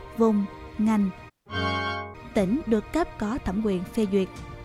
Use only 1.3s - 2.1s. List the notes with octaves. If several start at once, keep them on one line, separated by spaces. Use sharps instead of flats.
F#2 G#3 F5 C#6 G6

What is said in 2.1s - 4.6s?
tỉnh được cấp có thẩm quyền phê duyệt.